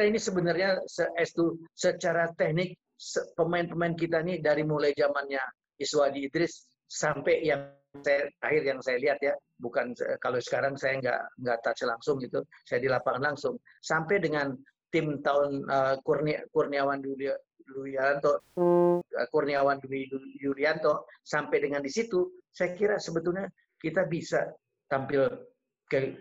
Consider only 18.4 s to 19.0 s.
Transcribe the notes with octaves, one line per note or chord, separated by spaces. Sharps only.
F3